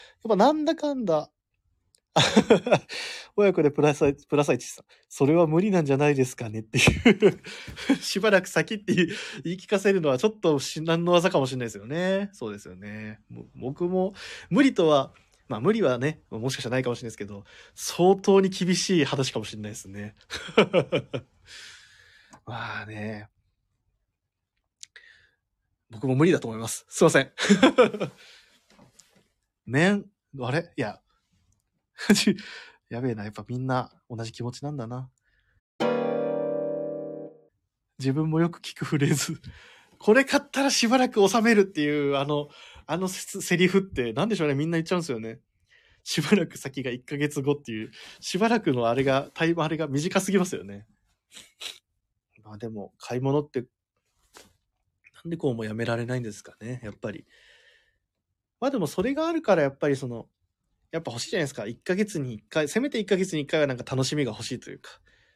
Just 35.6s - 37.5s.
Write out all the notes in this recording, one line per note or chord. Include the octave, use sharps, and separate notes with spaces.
D#3 G3 A#3 C#4 B4 D5